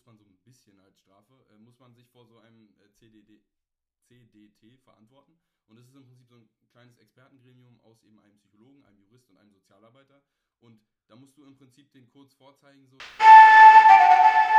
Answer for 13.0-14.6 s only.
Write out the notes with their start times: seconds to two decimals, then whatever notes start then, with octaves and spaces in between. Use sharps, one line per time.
13.21 A5
13.89 G5
13.99 F#5
14.10 F#5
14.22 A5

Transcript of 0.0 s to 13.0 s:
man so ein bisschen als Strafe, äh, muss man sich vor so einem äh, CDD, CDT verantworten. Und das ist im Prinzip so ein kleines Expertengremium aus eben einem Psychologen, einem Jurist und einem Sozialarbeiter. Und da musst du im Prinzip den kurz vorzeigen, so